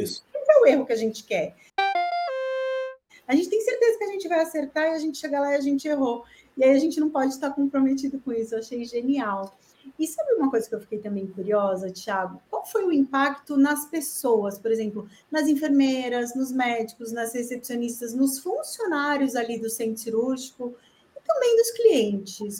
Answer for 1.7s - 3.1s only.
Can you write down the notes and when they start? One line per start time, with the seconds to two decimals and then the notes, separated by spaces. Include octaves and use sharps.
1.78 G5
1.95 F5
2.12 F5
2.29 C5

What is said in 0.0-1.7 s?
É isso. Esse é o erro que a gente quer.